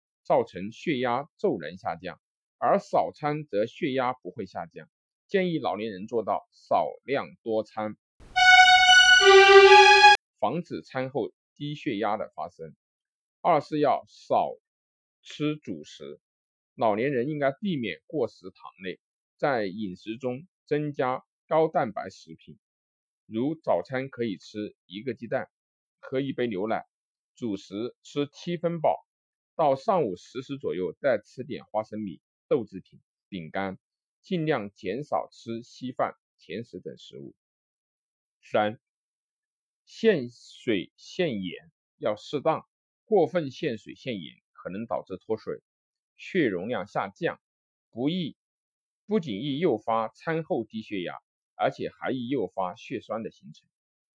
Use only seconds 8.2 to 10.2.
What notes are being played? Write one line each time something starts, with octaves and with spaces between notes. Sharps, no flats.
F#5
F#6
G4
G#5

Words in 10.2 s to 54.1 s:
防止餐后低血压的发生。二是要少吃主食，老年人应该避免过食糖类，在饮食中增加高蛋白食品，如早餐可以吃一个鸡蛋。喝一杯牛奶，主食吃七分饱，到上午十时左右再吃点花生米、豆制品、饼干，尽量减少吃稀饭、甜食等食物。三、限水限盐要适当，过分限水限盐可能导致脱水、血容量下降，不易不仅易诱发餐后低血压，而且还易诱发血栓的形成。